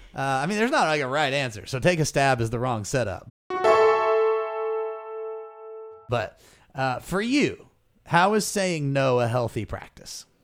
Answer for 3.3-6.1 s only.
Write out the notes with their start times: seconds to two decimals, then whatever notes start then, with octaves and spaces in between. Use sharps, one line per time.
3.50 F#4
3.64 A4 E5 G#5 C6 C#6